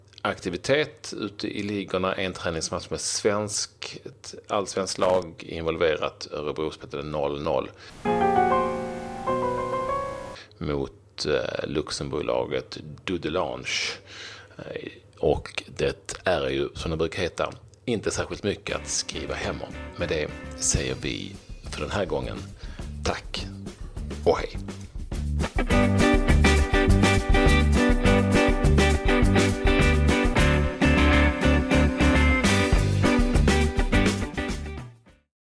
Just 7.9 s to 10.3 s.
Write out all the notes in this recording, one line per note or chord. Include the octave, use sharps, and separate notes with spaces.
A#2 F3 G#4 G#5
G4 G5
F#4 F#5
C5 C6
B2 F#3 C5 C6
B4 B5
C5 C6
C5 C6
C#5 C#6